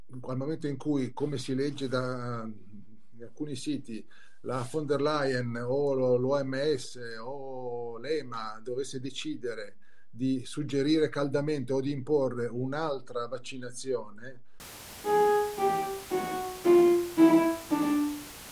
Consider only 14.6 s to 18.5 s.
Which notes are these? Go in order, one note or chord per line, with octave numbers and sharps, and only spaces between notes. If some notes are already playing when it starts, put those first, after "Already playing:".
G#4
G4
F#4
F4
E4
D4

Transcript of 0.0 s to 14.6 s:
al momento in cui, come si legge da alcuni siti, la von der Leyen o l'OMS o l'EMA dovesse decidere di suggerire caldamente o di imporre un'altra vaccinazione,